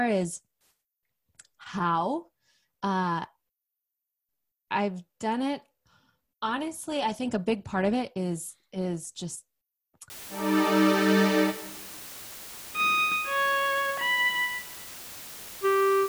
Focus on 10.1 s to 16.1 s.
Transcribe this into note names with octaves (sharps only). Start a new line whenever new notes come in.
G3 D#4 A4 D5
D#6
C#5
B5
G4